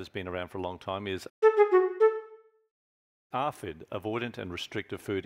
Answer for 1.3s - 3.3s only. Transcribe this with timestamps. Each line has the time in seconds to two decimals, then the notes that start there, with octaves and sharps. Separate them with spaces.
1.43 A4
1.57 G#4
1.72 F#4
2.00 A4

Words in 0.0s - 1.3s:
has been around for a long time is